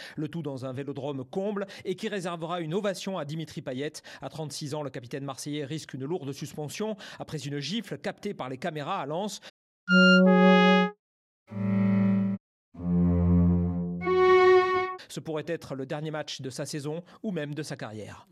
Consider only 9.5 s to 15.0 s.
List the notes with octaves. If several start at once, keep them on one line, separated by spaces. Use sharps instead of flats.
F#3 F6
G#4
A2 G3
F2
F#4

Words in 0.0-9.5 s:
Le tout dans un vélodrome comble et qui réservera une ovation à Dimitri Payet. À 36 ans, le capitaine marseillais risque une lourde suspension après une gifle captée par les caméras à Lens.